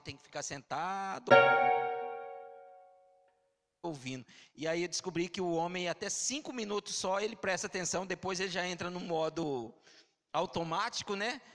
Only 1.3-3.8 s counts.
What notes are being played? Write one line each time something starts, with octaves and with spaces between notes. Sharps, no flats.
A#4 C#5 F#5 G5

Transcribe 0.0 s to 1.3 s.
tenho que ficar sentado